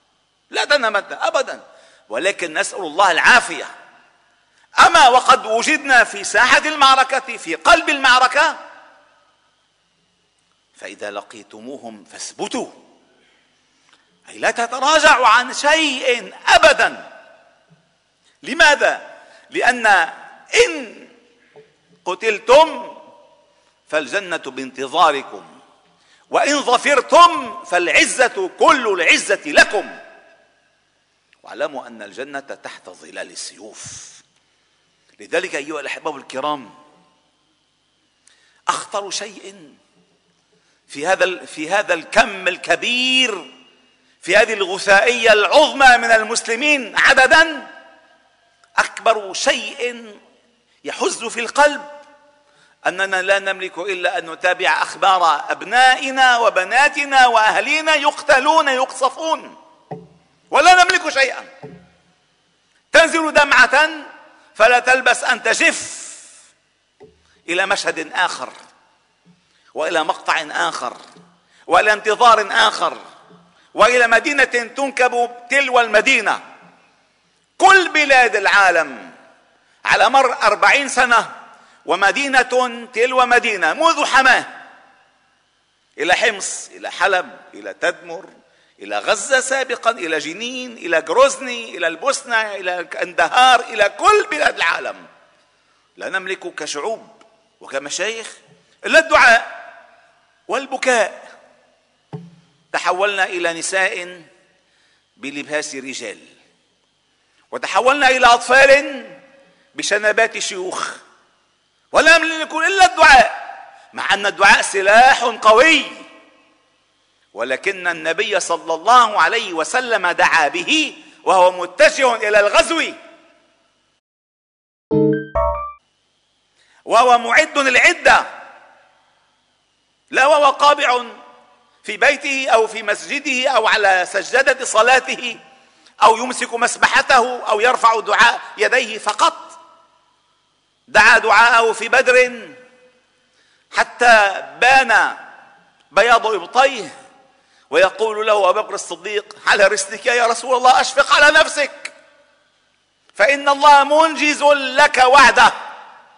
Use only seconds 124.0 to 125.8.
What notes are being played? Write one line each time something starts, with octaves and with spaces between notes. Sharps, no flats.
D3 G#3 D#4 A4
G6
B1 D5 E5 A#5 C#6
D6